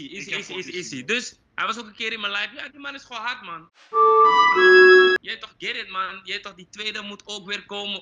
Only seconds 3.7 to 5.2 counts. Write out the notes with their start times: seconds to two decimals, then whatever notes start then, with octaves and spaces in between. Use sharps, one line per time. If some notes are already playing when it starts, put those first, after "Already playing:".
3.93 A4 D6
4.26 B5
4.55 F#4 E6 G#6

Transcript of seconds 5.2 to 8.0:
Jij toch get it, man. Jij toch, die tweede moet ook weer komen.